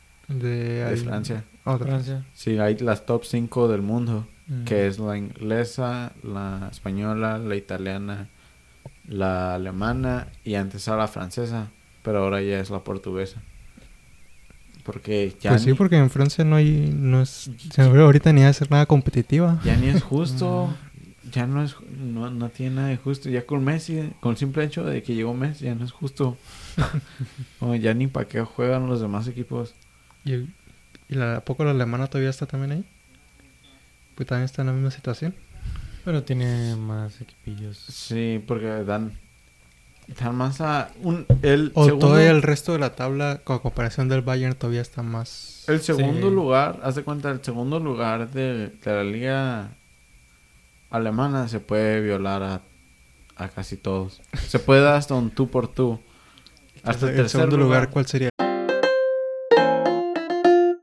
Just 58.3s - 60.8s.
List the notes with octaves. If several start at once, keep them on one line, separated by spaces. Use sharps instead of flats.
G3 C4 F4
C5
C5
A#4
E3 A#3 C#4 C5
F4
E4
F4
F4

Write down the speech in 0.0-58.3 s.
De, Francia. Otra. Francia. Sí, hay las top 5 del mundo, Mm. que es la inglesa, la española, la italiana, la alemana y antes era la francesa, pero ahora ya es la portuguesa. Porque ya, Pues sí, porque en Francia no hay... No es, se me ocurre ahorita ni hacer nada competitiva. ya ni es justo, ya no es no, no tiene nada de justo, ya con Messi, con el simple hecho de que llegó Messi ya no es justo. O ya ni para qué juegan los demás equipos. ¿Y, y la, ¿a poco la alemana todavía está también ahí? Pues también está en la misma situación. Pero tiene más equipillos. Sí, porque dan, dan más a... Un, el, O segundo, todo el resto de la tabla, con comparación del Bayern, todavía está más... el segundo Sí. lugar, haz de cuenta, el segundo lugar de, de la liga alemana se puede violar a, a casi todos. Se puede dar hasta un tú por tú. Hasta el, el tercer segundo lugar, lugar, ¿cuál sería?